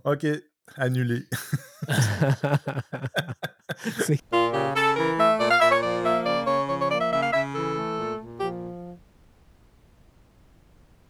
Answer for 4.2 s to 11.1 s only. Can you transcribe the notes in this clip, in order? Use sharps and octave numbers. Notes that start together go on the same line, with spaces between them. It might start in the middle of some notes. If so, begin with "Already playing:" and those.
A#2 F4
C#3 G4
C#3 A4
E3 A#4
A3 E5
A#2 D5
F5
A#2 E5
C#5
F3 D5
A#3 E5
C#3 D5
C#3 C#5
F3 C#5
C#5
A#3 D5
E5
C#3 E5
F5
C#3 E5
E3 A4
A3
A#2
A#2
F3 G4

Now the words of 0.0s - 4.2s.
OK, annulé. c'est